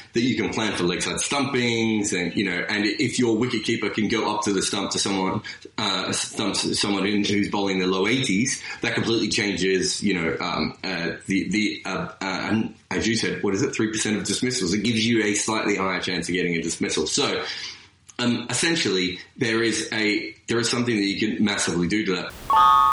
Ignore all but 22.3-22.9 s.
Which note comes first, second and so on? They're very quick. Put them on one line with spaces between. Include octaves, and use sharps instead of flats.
C#6 A5 D#6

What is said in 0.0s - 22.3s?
that you can plan for leg side stumpings and you know, and if your wicket keeper can go up to the stump to someone, uh, stump someone in, who's bowling the low eighties, that completely changes. You know, um, uh, the the uh, uh, and as you said, what is it? Three percent of dismissals. It gives you a slightly higher chance of getting a dismissal. So um, essentially there is a there is something that you can massively do to that,